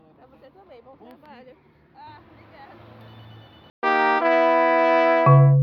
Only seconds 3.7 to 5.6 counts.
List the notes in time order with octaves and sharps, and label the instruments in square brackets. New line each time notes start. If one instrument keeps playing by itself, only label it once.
[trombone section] A#3 D#4 G4
B3 E4
[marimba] C#3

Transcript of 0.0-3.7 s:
Pra você também, bom, Bom fim. trabalho. Ah, obrigada.